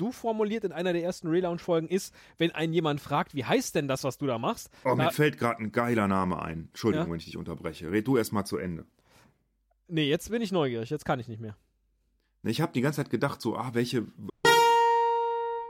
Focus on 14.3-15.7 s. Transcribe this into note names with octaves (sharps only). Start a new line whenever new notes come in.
A#4